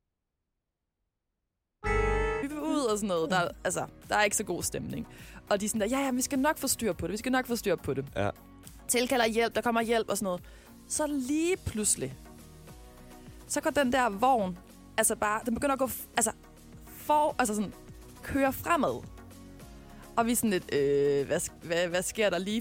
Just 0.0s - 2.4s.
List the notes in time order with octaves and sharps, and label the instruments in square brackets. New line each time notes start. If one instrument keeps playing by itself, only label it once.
[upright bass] G1 A3 [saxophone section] D#3 A4 [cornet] G#4 [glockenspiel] E6 B6 C#7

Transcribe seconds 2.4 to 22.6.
vi vil ud og sådan noget. Der, er- altså, der er ikke så god stemning. Og de er sådan der, ja, ja, vi skal nok få styr på det, vi skal nok få styr på det. Ja. Tilkalder hjælp, der kommer hjælp og sådan noget. Så lige pludselig, så går den der vogn, altså bare, den begynder at gå, altså, for, altså sådan, køre fremad. Og vi er sådan lidt, øh, hvad, hvad, hvad sker der lige?